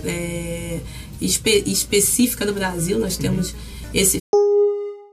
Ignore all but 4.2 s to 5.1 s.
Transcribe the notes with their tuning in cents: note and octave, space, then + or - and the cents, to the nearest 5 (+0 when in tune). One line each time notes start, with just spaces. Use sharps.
G#4 -25